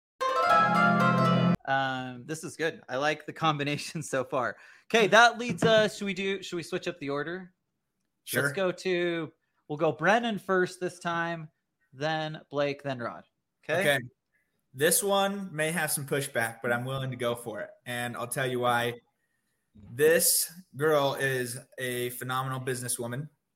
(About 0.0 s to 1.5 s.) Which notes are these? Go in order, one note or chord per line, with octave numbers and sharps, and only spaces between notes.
C5
D5
E5
F5
C3 F3 G#3 E5 G#5
D5 F5
C5 E5
E5
B4 D5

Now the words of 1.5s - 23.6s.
Um, this is good. I like the combination so far. Okay, that leads us. Should we do? Should we switch up the order? Sure. Let's go to. We'll go Brenyn first this time, then Blake, then Rod. Okay. Okay. This one may have some pushback, but I'm willing to go for it. And I'll tell you why. This girl is a phenomenal businesswoman.